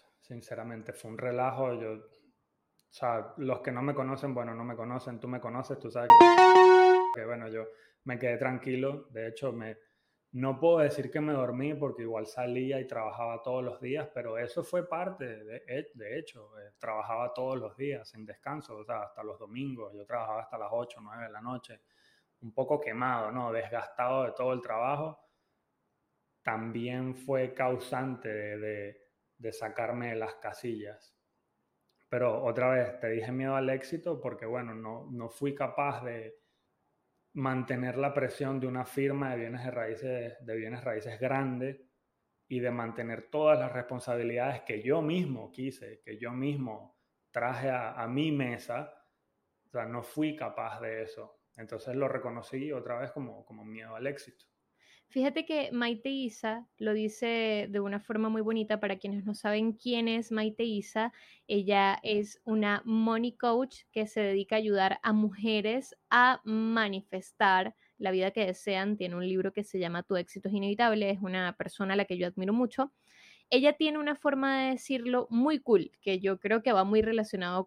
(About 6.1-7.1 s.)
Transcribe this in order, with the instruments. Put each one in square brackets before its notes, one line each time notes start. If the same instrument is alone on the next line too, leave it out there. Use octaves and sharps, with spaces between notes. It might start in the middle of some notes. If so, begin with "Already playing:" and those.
Already playing: [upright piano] A#5
[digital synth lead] F4
F#4
F#4